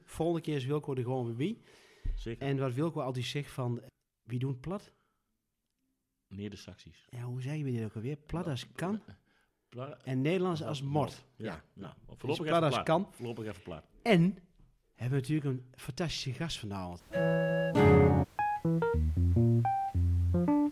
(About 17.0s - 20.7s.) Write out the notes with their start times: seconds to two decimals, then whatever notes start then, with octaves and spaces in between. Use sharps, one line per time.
17.13 E3 C#5
17.75 F2 G#2 C#3 F#3 D4 G#4
18.39 G#5
18.65 E3
18.82 A#4
18.94 D#2
19.17 F2
19.36 A#2
19.65 G5
19.94 F2
20.34 F3
20.48 D4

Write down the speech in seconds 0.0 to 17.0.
Volgende keer is Wilco er gewoon weer bij. Zeker. En wat Wilco altijd zegt van, eh, wie doen het plat? Neder-Saxisch. Ja, hoe zeggen we dit ook alweer? Plat als kan Pla- en Nederlands als mord. Ja, nou, Dus voorlopig plat even als plat. kan. Voorlopig even plat. En hebben we natuurlijk een fantastische gast vanavond.